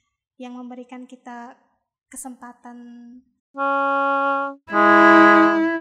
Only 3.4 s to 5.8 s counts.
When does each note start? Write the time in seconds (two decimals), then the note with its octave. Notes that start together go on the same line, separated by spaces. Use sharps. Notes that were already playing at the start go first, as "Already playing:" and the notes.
3.57 C#4
4.72 G#3 E4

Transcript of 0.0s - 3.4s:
yang memberikan kita kesempatan